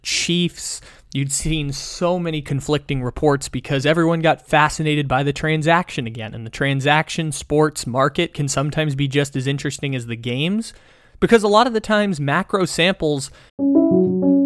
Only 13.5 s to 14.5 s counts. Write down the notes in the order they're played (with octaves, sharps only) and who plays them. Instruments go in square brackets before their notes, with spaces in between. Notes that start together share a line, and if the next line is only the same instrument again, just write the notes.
[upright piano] C#4
E4
F#3
F#3
C#4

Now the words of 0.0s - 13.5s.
Chiefs. You'd seen so many conflicting reports because everyone got fascinated by the transaction again. And the transaction sports market can sometimes be just as interesting as the games because a lot of the times macro samples